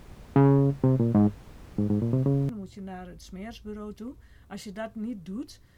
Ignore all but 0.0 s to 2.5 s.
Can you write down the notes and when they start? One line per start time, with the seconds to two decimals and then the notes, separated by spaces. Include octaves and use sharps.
0.36 C#3
0.84 C3
1.00 A#2
1.15 G#2
1.78 G#2
1.90 G#2
2.02 A#2
2.13 C3
2.26 C#3